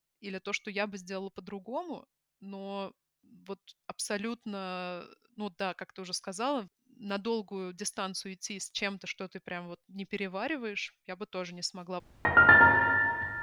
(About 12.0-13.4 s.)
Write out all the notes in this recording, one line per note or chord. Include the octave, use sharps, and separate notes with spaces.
A#6
F6
A6
A#5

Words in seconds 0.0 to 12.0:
или то, что я бы сделала по-другому, но вот абсолютно, ну да, как ты уже сказала, на долгую дистанцию идти с чем-то, что ты прям вот не перевариваешь, я бы тоже не смогла.